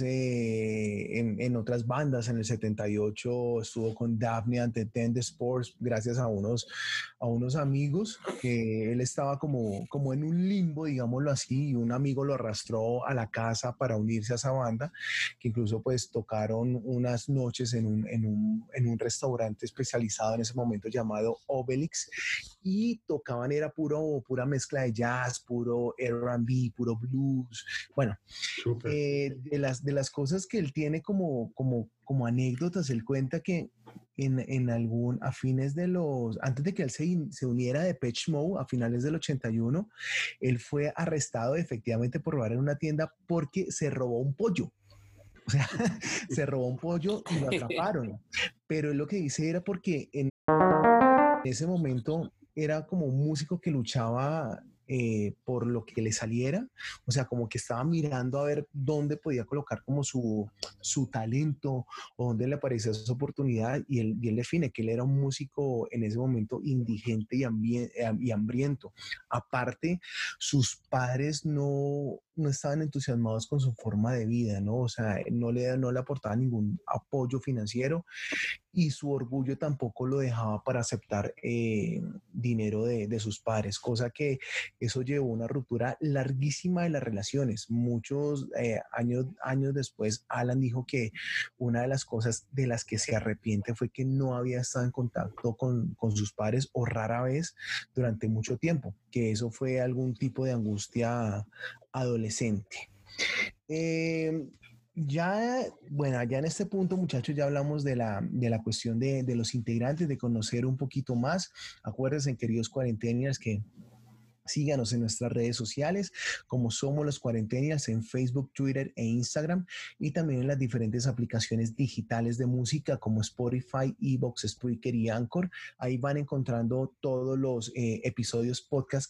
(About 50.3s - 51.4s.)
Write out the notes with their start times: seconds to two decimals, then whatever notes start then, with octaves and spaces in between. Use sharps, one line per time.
50.48 D#3
50.60 F#3
50.71 D#3
50.84 A#3
51.01 C4
51.18 D4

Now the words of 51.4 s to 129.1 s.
ese momento era como un músico que luchaba eh, por lo que le saliera, o sea, como que estaba mirando a ver dónde podía colocar como su, su talento o dónde le aparecía esa oportunidad y él, y define que él era un músico en ese momento indigente y, y hambriento. Aparte, sus padres no, no estaban entusiasmados con su forma de vida, ¿no? O sea, no le, no le aportaba ningún apoyo financiero y su orgullo tampoco lo dejaba para aceptar eh, dinero de, de, sus padres, cosa que eso llevó a una ruptura larguísima de las relaciones. Muchos eh, años, años después, Alan dijo que una de las cosas de las que se arrepiente fue que no había estado en contacto con, con sus padres o rara vez durante mucho tiempo, que eso fue algún tipo de angustia adolescente. Eh, ya, bueno, ya en este punto, muchachos, ya hablamos de la, de la cuestión de, de, los integrantes, de conocer un poquito más. Acuérdense, queridos cuarentenias, que Síganos en nuestras redes sociales como Somos los Cuarentenials en Facebook, Twitter e Instagram y también en las diferentes aplicaciones digitales de música como Spotify, Evox, Spreaker y Anchor. Ahí van encontrando todos los eh, episodios podcast